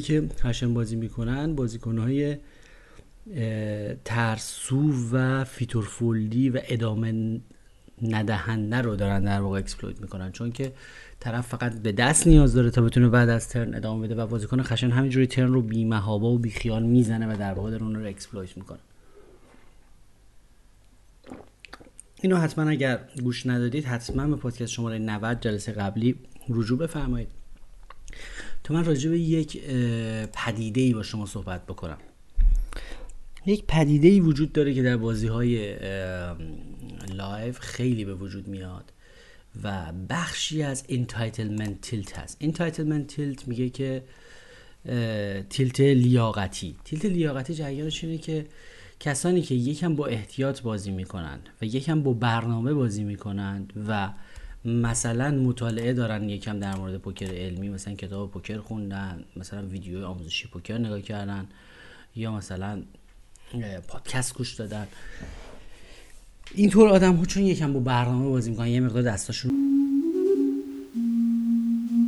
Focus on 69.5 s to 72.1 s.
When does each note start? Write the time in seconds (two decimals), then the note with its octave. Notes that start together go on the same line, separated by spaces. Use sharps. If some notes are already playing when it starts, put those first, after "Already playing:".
Already playing: C#4
70.02 E4
70.13 F#4
70.25 G4
70.36 C#4
70.94 A#3
71.86 A#3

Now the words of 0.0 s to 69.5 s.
که خشن بازی می‌کنن بازیکنهای ترسو و fit or fold ی و ادامه ندهنده رو دارن در واقع exploit می‌کنن. چون که طرف فقط به دست نیاز داره تا بتونه بعد از turn ادامه بده و بازیکن خشن همینجوری turn رو بی و بی خیال می‌زنه و در واقع داره اون رو exploit می‌کنه. اینو حتما اگر گوش ندادید حتما به پادکست شماره 90 جلسه قبلی رجوع بفرمایید. تا من راجع به یک پدیده ای با شما صحبت بکنم. یک پدیده ای وجود داره که در بازی های live خیلی به وجود میاد و بخشی از entitlement tilt هست. entitlement tilt میگه که tilt لیاقتی. tilt لیاقتی جریانش اینه که کسانی که یکم با احتیاط بازی می‌کنند و یکم با برنامه بازی می‌کنند و مثلا مطالعه دارن یکم در مورد پوکر علمی مثلا کتاب پوکر خوندن مثلا ویدیو آموزشی پوکر نگاه کردن یا مثلا پادکست گوش دادن. اینطور آدم ها چون یکم با برنامه بازی می‌کنن یه مقدار دستاشون